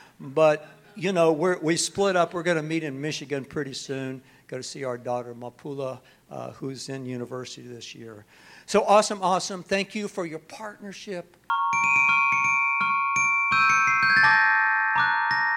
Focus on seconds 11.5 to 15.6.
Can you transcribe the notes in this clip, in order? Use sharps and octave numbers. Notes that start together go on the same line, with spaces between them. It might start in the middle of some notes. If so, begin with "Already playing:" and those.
Already playing: A#5 C#6 F6
D7
D#7
D7
C#6 F6
C#7
D7
C#6 F6
D7
C#6 E6 G6 D#7
C#7
C7
G6
G#6
A6
A5 D6 G6 A#6
A#5 D6 F#6
A#6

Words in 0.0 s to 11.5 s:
But, you know, we split up. We're going to meet in Michigan pretty soon. Go to see our daughter, Mapula, uh, who's in university this year. So awesome, awesome. Thank you for your partnership.